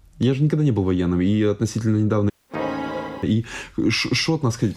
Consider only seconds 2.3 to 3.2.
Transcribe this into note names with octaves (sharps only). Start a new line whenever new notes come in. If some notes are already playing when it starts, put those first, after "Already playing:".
A1 D#2 C#4 D#4 C5 B5